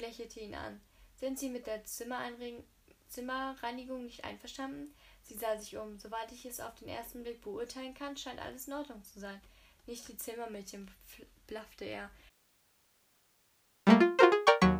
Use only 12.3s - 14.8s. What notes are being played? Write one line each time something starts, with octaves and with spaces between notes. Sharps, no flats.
G3 A3 A#3
F4
F4 F#4 A#4 C5
G#4
A#4 D5 G5 C#6
D#2 F#3 C#6 B6